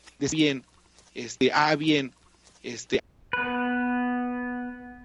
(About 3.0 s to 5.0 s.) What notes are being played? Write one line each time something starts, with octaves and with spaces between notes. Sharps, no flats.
B3 B4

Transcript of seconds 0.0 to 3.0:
bien, este, ah bien, este,